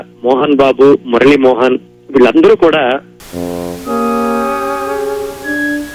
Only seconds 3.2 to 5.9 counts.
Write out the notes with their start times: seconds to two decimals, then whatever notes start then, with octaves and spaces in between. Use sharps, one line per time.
3.33 F2
3.87 A#3 C#4 G4 D#6
4.87 G#4
5.45 D4 G#6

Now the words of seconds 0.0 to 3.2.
మోహన్ బాబు మురళీ మోహన్ వీళ్ళందరూ కూడా